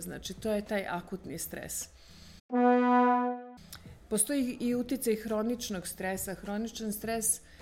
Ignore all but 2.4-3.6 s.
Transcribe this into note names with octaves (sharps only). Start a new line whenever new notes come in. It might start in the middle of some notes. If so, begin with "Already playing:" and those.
B3